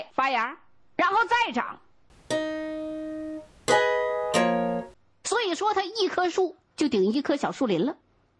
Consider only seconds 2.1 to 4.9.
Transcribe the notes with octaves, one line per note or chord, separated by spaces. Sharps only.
D#4
G#4 B4 D#5 G#5
F3 A#3 C#5